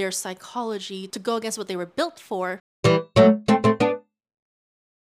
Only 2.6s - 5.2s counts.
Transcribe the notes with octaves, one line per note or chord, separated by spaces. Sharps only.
E3 G3
F#3 A3
A3 C4
A3 C4
B3 D4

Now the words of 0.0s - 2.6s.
their psychology, to go against what they were built for,